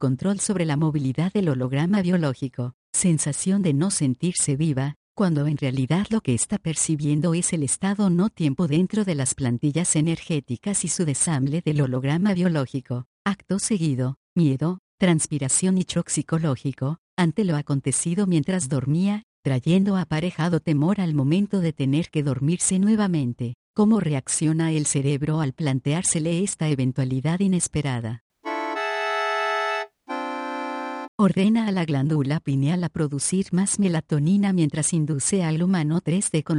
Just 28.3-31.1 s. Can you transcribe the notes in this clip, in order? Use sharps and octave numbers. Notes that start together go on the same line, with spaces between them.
D4 E4 F4 A4 B5 C#6
G#4 E5 F#5 A5 E6
C4 D4 F4 G5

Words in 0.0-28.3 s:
control sobre la movilidad del holograma biológico, sensación de no sentirse viva, cuando en realidad lo que está percibiendo es el estado no tiempo dentro de las plantillas energéticas y su desamble del holograma biológico. Acto seguido, miedo, transpiración y shock psicológico, ante lo acontecido mientras dormía, trayendo aparejado temor al momento de tener que dormirse nuevamente. ¿Cómo reacciona el cerebro al planteársele esta eventualidad inesperada?